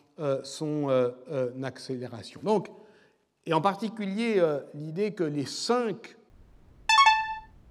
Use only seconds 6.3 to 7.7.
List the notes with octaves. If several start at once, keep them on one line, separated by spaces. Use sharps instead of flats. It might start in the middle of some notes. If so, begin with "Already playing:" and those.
A5
C#6
A5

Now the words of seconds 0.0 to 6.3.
euh, son euh, accélération. Donc, et en particulier l'idée que les cinq